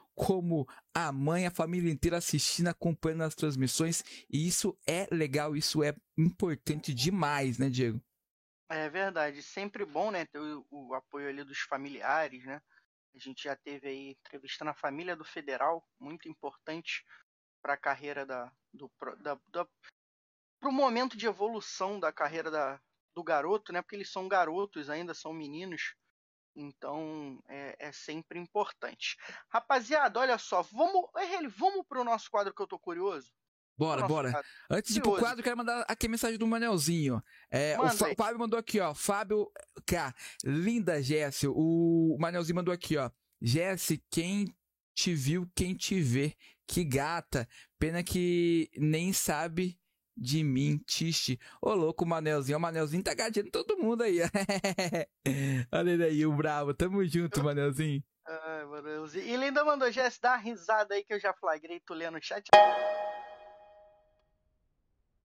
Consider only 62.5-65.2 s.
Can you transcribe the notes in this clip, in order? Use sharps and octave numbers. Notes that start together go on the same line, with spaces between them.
D#5 G#5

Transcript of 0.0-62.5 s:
como a mãe, a família inteira assistindo, acompanhando as transmissões. E isso é legal, isso é importante demais, né, Diego? É verdade, sempre bom, né, ter o, o apoio ali dos familiares, né? A gente já teve aí entrevista na família do Federal, muito importante para a carreira da, do da, da pro momento de evolução da carreira da, do garoto, né? Porque eles são garotos ainda, são meninos. Então é, é sempre importante. Rapaziada, olha só, vamos, vamos pro nosso quadro que eu tô curioso. Bora, bora. Quadro. Antes de ir pro quadro, quero mandar aqui a mensagem do Manelzinho. É, o Fábio mandou aqui, ó. Fábio K. Linda, Jéssica. O Manelzinho mandou aqui, ó. Jéssica, quem te viu quem te vê. Que gata. Pena que nem sabe de mim, Tiche. Ô, louco, o Manelzinho. O Manelzinho tá gatinho todo mundo aí. Olha ele aí, o bravo. Tamo junto, Manelzinho. Ai, Manelzinho. E ele ainda mandou, Jess, dá uma risada aí que eu já flagrei tu lendo no chat.